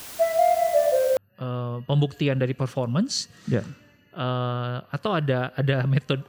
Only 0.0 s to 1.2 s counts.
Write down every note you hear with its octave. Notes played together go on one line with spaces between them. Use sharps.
E5
F5
E5
D5
C5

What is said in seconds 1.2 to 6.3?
eh, pembuktian dari performance Ya. eh, atau ada ada metode